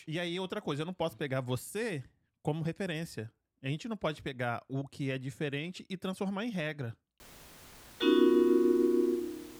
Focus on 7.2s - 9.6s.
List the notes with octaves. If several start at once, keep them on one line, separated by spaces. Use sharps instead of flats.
B3 C#4 D#4 F4 F#4 A#4